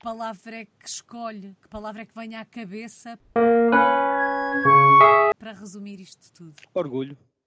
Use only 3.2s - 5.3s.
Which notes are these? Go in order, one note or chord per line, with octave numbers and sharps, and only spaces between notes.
A#3
C#4 B4
G#6
C#3 C#6
G#4 E5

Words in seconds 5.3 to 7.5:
para resumir isto tudo? Orgulho.